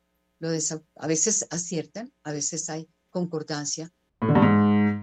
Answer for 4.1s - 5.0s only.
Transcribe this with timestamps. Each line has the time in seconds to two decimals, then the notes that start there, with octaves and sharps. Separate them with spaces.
4.22 A2
4.29 D3
4.35 G2
4.42 G#2